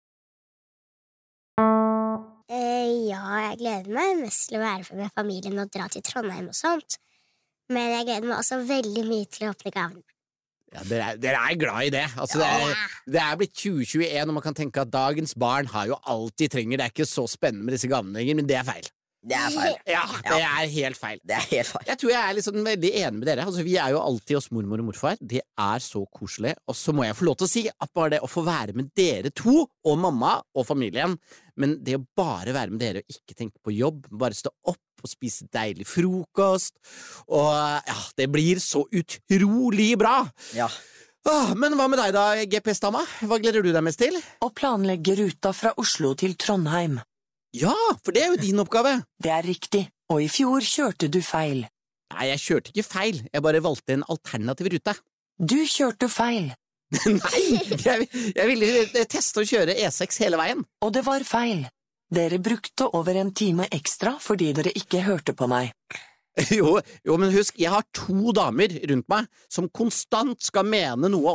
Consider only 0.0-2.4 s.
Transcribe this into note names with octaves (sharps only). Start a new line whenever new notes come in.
A3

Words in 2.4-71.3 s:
Eh, ja, jeg gleder meg mest til å være med familien og dra til Trondheim og sånt. Men jeg gleder meg også veldig mye til å åpne gavene. Ja, dere, er, dere er glad i det. Altså, det, er, det er blitt 2021, og man kan tenke at dagens barn har jo alt de trenger. Det er ikke så spennende med disse gamle lenger, men det er feil. Det er feil. Ja, det er helt feil. Det er helt feil. Jeg tror jeg er liksom veldig enig med dere. Altså, vi er jo alltid hos mormor og morfar. Det er så koselig. Og så må jeg få lov til å si at bare det å få være med dere to, og mamma og familien, men det å bare være med dere og ikke tenke på jobb, bare stå opp og spise deilig frokost, og ja, det blir så utrolig bra. Ja. Åh, men hva med deg da, GPS-dama? Hva gleder du deg mest til? Å planlegge ruta fra Oslo til Trondheim. Ja, for det er jo din oppgave. Det er riktig, og i fjor kjørte du feil. Nei, jeg kjørte ikke feil, jeg bare valgte en alternativ rute. Du kjørte feil, Nei, jeg, jeg ville teste å kjøre E6 hele veien. og det var feil. Dere brukte over en time ekstra fordi dere ikke hørte på meg. Jo, jo, men husk, jeg har to damer rundt meg som konstant skal mene noe